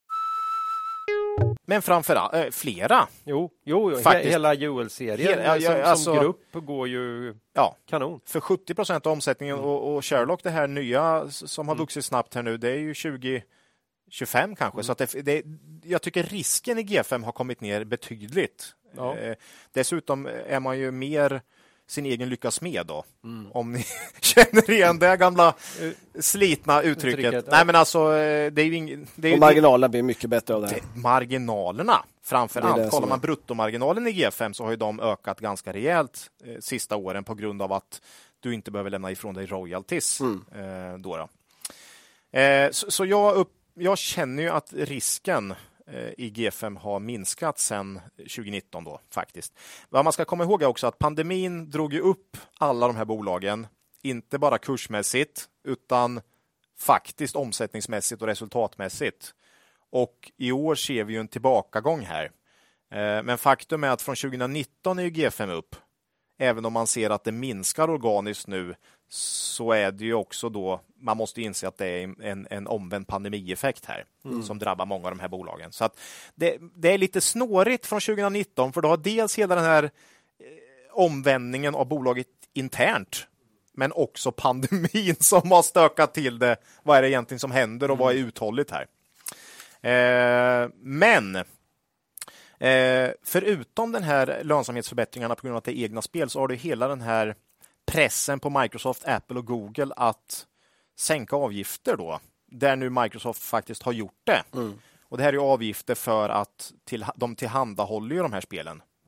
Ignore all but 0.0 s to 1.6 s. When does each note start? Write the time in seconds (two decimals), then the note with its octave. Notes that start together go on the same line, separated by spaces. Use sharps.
0.10 E6
1.08 G#4
1.38 G2 A#2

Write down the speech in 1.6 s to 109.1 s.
Men framförallt äh, flera. Jo, jo Faktiskt. hela UL-serien ja, ja, som, alltså, som, grupp går ju ja, kanon. För 70 procent av omsättningen mm. och, och Sherlock, det här nya som har mm. vuxit snabbt här nu, det är ju 20 25 kanske. Mm. Så att det, det, jag tycker risken i G5 har kommit ner betydligt. Eh, dessutom är man ju mer sin egen lyckas med då. Mm. Om ni känner igen det gamla slitna uttrycket. uttrycket Nej, men alltså, eh, det är ing, det är Och marginalerna blir mycket bättre av det. det marginalerna framför det allt. Kollar man bruttomarginalen i G5 så har ju de ökat ganska rejält eh, sista åren på grund av att du inte behöver lämna ifrån dig royalties. Mm. Eh, då, då. Eh, så, så jag, upp, jag känner ju att risken Eh, Eh, i G5 har minskat sedan 2019 då faktiskt. Vad man ska komma ihåg är också att pandemin drog ju upp alla de här bolagen, inte bara kursmässigt utan faktiskt omsättningsmässigt och resultatmässigt. Och i år ser vi ju en tillbakagång här. Eh, men faktum är att från 2019 är ju G5 upp. Även om man ser att det minskar organiskt nu så är det ju också då, man måste inse att det är en, en omvänd pandemieffekt här mm. som drabbar många av de här bolagen. Så att det, det, är lite snårigt från 2019 för då har dels hela den här eh, omvändningen av bolaget internt men också pandemin som har stökat till det. Vad är det egentligen som händer och vad är mm. uthålligt här? Eh, men eh, förutom den här lönsamhetsförbättringarna på grund av att det är egna spel så har du hela den här pressen på Microsoft, Apple och Google att sänka avgifter då, där nu Microsoft faktiskt har gjort det. Mm. Och Det här är avgifter för att till, de tillhandahåller ju de här spelen.